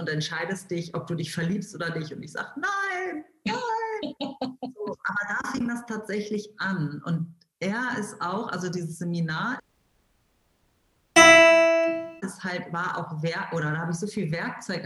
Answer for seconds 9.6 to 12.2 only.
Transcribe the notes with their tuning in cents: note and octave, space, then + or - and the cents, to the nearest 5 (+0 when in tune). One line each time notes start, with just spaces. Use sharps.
E4 +0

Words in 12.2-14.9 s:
ist halt, war auch Werk, oder da habe ich so viel Werkzeug